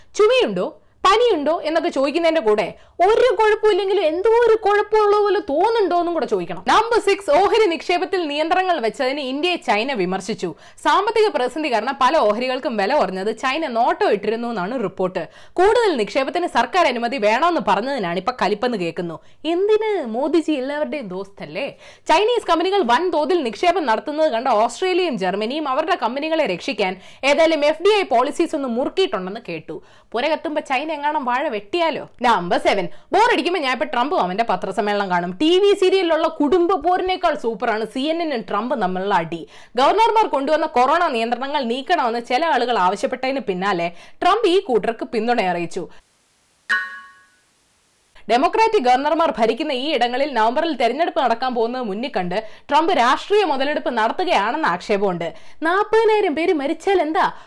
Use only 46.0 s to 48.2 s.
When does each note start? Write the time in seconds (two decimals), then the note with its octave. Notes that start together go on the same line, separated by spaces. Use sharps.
46.70 C#6 F#6 G#6 A#6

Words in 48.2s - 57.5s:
ഡെമോക്രാറ്റിക് ഗവർണർമാർ ഭരിക്കുന്ന ഈ ഇടങ്ങളിൽ നവംബറിൽ തെരഞ്ഞെടുപ്പ് നടക്കാൻ പോകുന്നത് മുന്നിൽ കണ്ട് ട്രംപ് രാഷ്ട്രീയ മുതലെടുപ്പ് നടത്തുകയാണെന്ന് ആക്ഷേപമുണ്ട്. നാൽപ്പതിനായിരം പേര് മരിച്ചാൽ എന്താ?